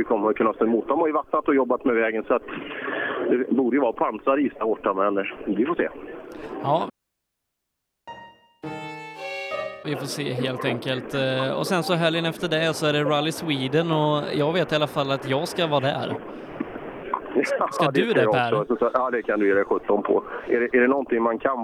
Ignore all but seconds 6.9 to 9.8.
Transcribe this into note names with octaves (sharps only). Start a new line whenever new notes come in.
A#5
D#3 A4
G4 C#5
D5 D#5